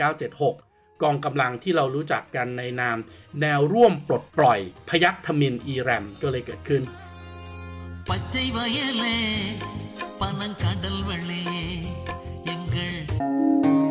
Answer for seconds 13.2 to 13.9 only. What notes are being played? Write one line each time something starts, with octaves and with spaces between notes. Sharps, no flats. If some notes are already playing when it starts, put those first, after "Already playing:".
Already playing: C#3
D#4
D#3 C#4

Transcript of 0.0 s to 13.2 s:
1976 กองกำลังที่เรารู้จักกันในนาม แนวร่วมปลดปล่อยพยัคฆ์ทมินอีแรมก็เลยเกิดขึ้นปัจจัยวายเลปนังคาดลวเล